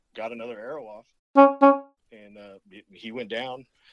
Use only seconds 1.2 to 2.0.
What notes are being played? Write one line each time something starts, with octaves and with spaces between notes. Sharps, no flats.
C#4
C#4